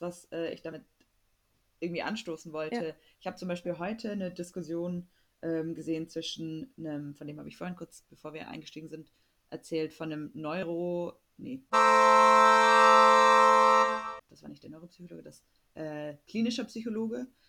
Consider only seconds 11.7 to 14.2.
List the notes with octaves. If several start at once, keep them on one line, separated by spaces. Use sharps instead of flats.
A3 C5 A#5 D6 E6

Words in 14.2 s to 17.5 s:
das war nicht der Neuropsychologe, das äh, klinischer Psychologe,